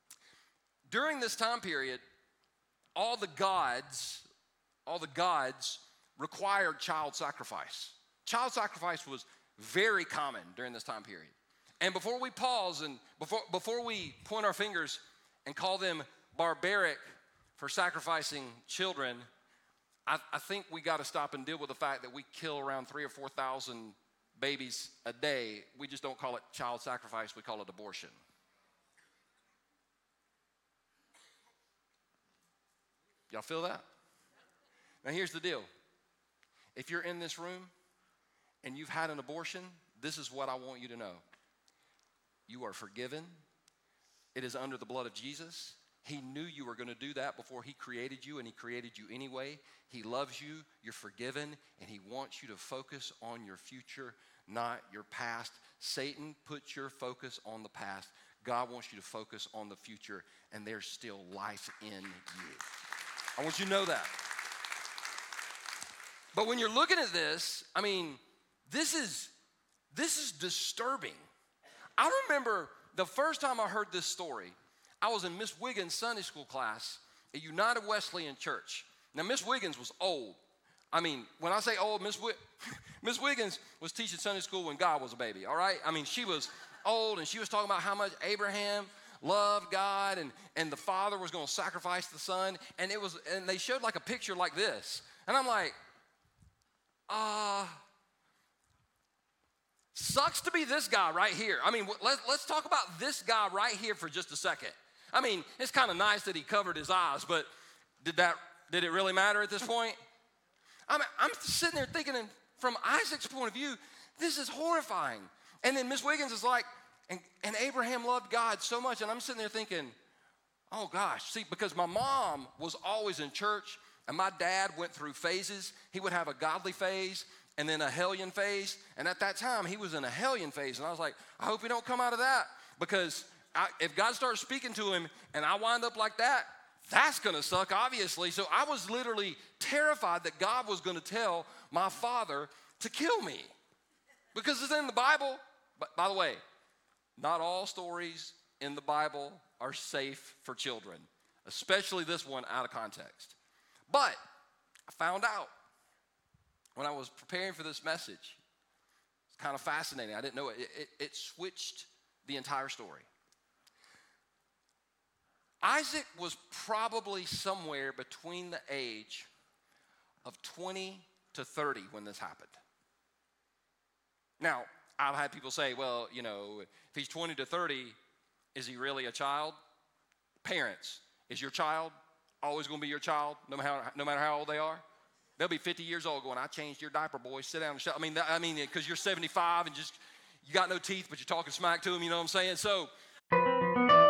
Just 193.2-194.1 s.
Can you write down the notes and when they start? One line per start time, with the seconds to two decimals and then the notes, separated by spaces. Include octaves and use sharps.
193.32 F3 B4
193.46 C4
193.61 F3
193.76 B3
193.89 E3 D5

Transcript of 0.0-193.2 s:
During this time period, all the gods, all the gods required child sacrifice. Child sacrifice was very common during this time period. And before we pause and before, before we point our fingers and call them barbaric for sacrificing children, I, I think we got to stop and deal with the fact that we kill around three or 4,000 babies a day. We just don't call it child sacrifice, we call it abortion. Y'all feel that? Now, here's the deal if you're in this room and you've had an abortion, this is what I want you to know. You are forgiven. It is under the blood of Jesus. He knew you were going to do that before He created you, and He created you anyway. He loves you, you're forgiven, and He wants you to focus on your future, not your past. Satan puts your focus on the past. God wants you to focus on the future, and there's still life in you. I want you to know that. But when you're looking at this, I mean, this is this is disturbing. I remember the first time I heard this story, I was in Miss Wiggins' Sunday school class at United Wesleyan Church. Now, Miss Wiggins was old. I mean, when I say old, Miss, w- Miss Wiggins was teaching Sunday school when God was a baby, all right? I mean, she was old and she was talking about how much Abraham loved God and, and the father was going to sacrifice the son. And it was, and they showed like a picture like this. And I'm like, uh, sucks to be this guy right here. I mean, let, let's talk about this guy right here for just a second. I mean, it's kind of nice that he covered his eyes, but did that, did it really matter at this point? I'm, I'm sitting there thinking, from Isaac's point of view, this is horrifying. And then Miss Wiggins is like, and, and Abraham loved God so much. And I'm sitting there thinking, oh gosh, see, because my mom was always in church and my dad went through phases. He would have a godly phase and then a hellion phase. And at that time, he was in a hellion phase. And I was like, I hope he don't come out of that because I, if God starts speaking to him and I wind up like that, that's gonna suck, obviously. So I was literally terrified that God was gonna tell my father to kill me because it's in the Bible. But by the way, not all stories in the Bible are safe for children, especially this one out of context. But I found out when I was preparing for this message. It's kind of fascinating. I didn't know it. It, it, it switched the entire story. Isaac was probably somewhere between the age of 20 to 30 when this happened. Now, I've had people say, well, you know, if he's 20 to 30, is he really a child? Parents, is your child always going to be your child, no matter, no matter how old they are? They'll be 50 years old going, I changed your diaper, boy. Sit down and shut. I mean, I mean, because you're 75 and just, you got no teeth, but you're talking smack to them, you know what I'm saying? So